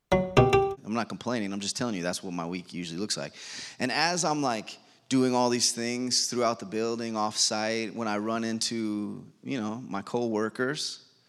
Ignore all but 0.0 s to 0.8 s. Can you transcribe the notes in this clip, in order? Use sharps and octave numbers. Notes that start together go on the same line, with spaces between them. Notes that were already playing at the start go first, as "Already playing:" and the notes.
F#3
B2 G4
G4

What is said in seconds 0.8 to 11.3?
I'm not complaining. I'm just telling you that's what my week usually looks like. And as I'm like doing all these things throughout the building, off site, when I run into, you know, my co-workers,